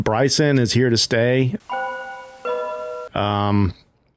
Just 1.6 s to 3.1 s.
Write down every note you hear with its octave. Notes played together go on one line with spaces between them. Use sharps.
C5 G5 B5
B4 D#5 B5